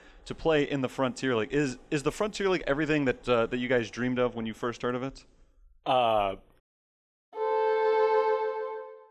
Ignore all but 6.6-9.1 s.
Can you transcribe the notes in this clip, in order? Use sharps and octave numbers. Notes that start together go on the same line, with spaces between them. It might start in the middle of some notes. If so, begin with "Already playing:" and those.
A4 C5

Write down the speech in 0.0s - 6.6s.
to play in the Frontier League is is the Frontier League everything that uh, that you guys dreamed of when you first heard of it? Uh,